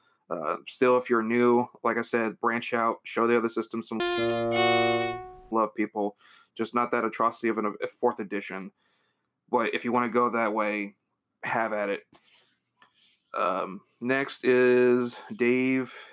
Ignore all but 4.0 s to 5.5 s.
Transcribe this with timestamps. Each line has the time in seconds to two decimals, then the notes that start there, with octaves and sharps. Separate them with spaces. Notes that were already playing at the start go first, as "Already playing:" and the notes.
Already playing: F4
4.18 A#2
4.53 F#4